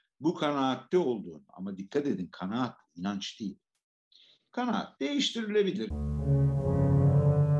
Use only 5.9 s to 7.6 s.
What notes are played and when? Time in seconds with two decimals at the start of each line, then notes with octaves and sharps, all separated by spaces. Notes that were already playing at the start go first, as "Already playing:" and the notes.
Already playing: D2
6.19 C#3
6.59 G1 F2 C#3
6.99 D3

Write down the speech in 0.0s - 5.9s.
bu kanaatte olduğunu ama dikkat edin kanaat inanç değil. Kanaat değiştirilebilir.